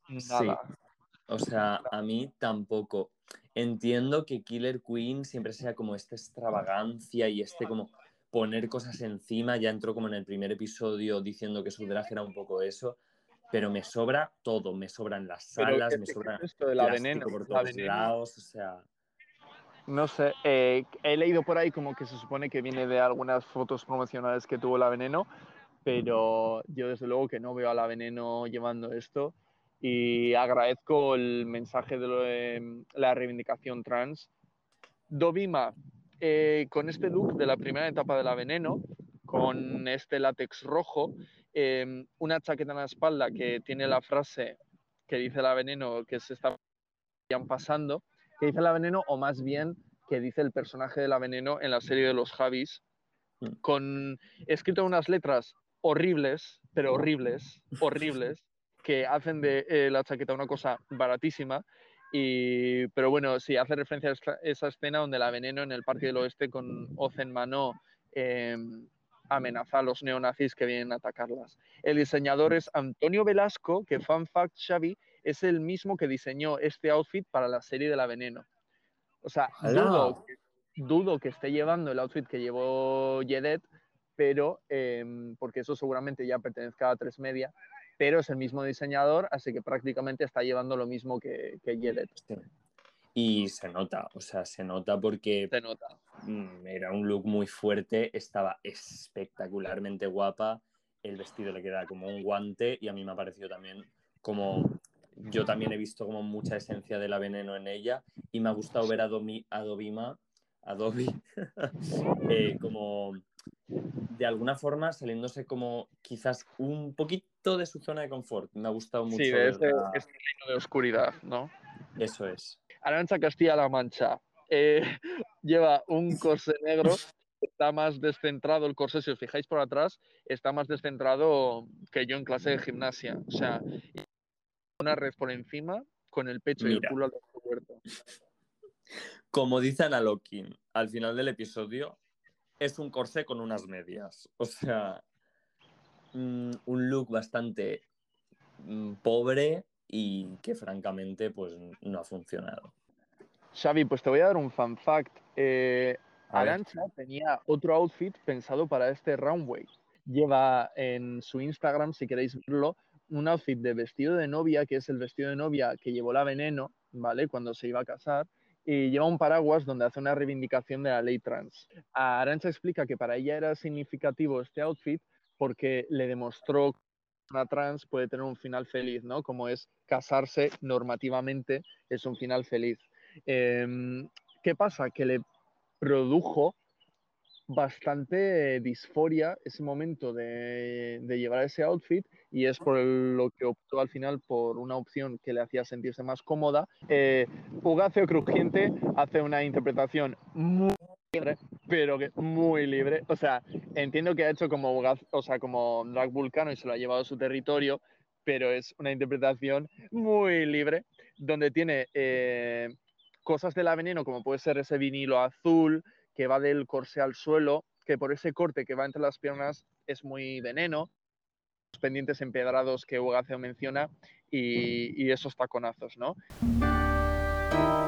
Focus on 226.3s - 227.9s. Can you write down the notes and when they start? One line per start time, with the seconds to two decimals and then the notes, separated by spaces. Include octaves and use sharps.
226.42 D1 A#3
226.61 D4 G4 D5 F#5
227.51 D#3 E4 G5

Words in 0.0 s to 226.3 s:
Nada. Sí. O sea, a mí tampoco. Entiendo que Killer Queen siempre sea como esta extravagancia y este como poner cosas encima. Ya entró como en el primer episodio diciendo que su traje era un poco eso pero me sobra todo, me sobran las salas, me sobra esto de la veneno, por todos lados, o sea... No sé, eh, he leído por ahí como que se supone que viene de algunas fotos promocionales que tuvo la veneno, pero yo desde luego que no veo a la veneno llevando esto y agradezco el mensaje de, la reivindicación trans. Dovima, eh, con este look de la primera etapa de la veneno, con este látex rojo, Em, una chaqueta en la espalda que tiene la frase que dice la veneno que se está pasando, que dice la veneno, o más bien que dice el personaje de la veneno en la serie de los Javis, mm. con escrito unas letras horribles, pero horribles, horribles, que hacen de eh, la chaqueta una cosa baratísima. Y, pero bueno, sí, hace referencia a esa escena donde la veneno en el Parque del Oeste con Oz en mano em, amenaza a los neonazis que vienen a atacarlas. El diseñador es Antonio Velasco, que fun fact Xavi es el mismo que diseñó este outfit para la serie de la Veneno. O sea, dudo que, esté llevando el outfit que llevó Jedet, pero em, porque eso seguramente ya pertenezca a Tres Media, pero es el mismo diseñador, así que prácticamente está llevando lo mismo que, que. Y se nota, o sea, se nota porque se nota. Mm, era un look muy fuerte, estaba espectacularmente guapa, el vestido le queda como un guante y a mí me ha parecido también como yo también he visto como mucha esencia de la veneno en ella y me ha gustado ver a, Domi, a Dobima, a Dobby, eh, como de alguna forma saliéndose como quizás un poquito de su zona de confort. Me ha gustado mucho. Sí, de ese, de oscuridad, ¿no? Eso es. Arancha Castilla-La Mancha eh, lleva un corsé negro, está más descentrado el corsé, si os fijáis por atrás, está más descentrado que yo en clase de gimnasia. O sea, una red por encima con el pecho y el culo al descubierto. Como dice Ana Lokin al final del episodio, es un corsé con unas medias. O sea, mm, un look bastante mm, pobre, y que francamente pues no ha funcionado. Xavi, pues te voy a dar un fan fact. Eh, Arancha tenía otro outfit pensado para este runway. Lleva en su Instagram, si queréis verlo, un outfit de vestido de novia, que es el vestido de novia que llevó la veneno, ¿vale? Cuando se iba a casar. Y lleva un paraguas donde hace una reivindicación de la ley trans. Arancha explica que para ella era significativo este outfit porque le demostró una trans puede tener un final feliz, ¿no? Como es casarse normativamente, es un final feliz. Em, ¿Qué pasa? Que le produjo bastante disforia ese momento de, llevar ese outfit y es por lo que optó al final por una opción que le hacía sentirse más cómoda. Eh, Crujiente hace una interpretación muy libre, pero que muy libre. O sea, entiendo que ha hecho como, o sea, como Drag Vulcano y se lo ha llevado a su territorio, pero es una interpretación muy libre, donde tiene eh, cosas de la veneno, como puede ser ese vinilo azul que va del corsé al suelo, que por ese corte que va entre las piernas es muy veneno, los pendientes empedrados que Ugaceo menciona y, esos taconazos, ¿no?